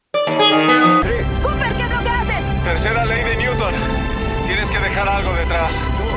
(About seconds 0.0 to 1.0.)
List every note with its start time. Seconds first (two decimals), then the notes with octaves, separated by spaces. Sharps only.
0.14 D5
0.27 D#2
0.39 G#4
0.51 D#3
0.68 B3
0.84 F3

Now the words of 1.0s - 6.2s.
Tres. ¡Cooper, qué es lo que haces! Tercera ley de Newton. Tienes que dejar algo detrás.